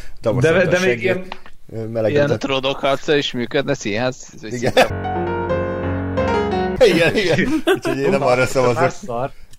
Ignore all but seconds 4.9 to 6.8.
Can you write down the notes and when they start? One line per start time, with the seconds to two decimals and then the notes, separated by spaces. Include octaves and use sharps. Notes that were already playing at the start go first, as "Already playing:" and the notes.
Already playing: F#1
5.04 F#5
5.16 F3
5.27 A#4
5.49 F#1 C5
5.83 F#2
6.17 C#2 C5
6.28 A#4
6.34 G#4
6.51 F#3 F#4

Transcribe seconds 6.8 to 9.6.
igen, igen. Úgyhogy én nem arra szavazok.